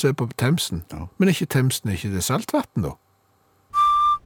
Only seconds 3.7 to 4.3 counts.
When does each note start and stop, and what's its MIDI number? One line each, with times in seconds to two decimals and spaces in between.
3.75 4.13 86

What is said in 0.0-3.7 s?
se på Themsen. Men er ikke Themsen er ikke det saltvann, da?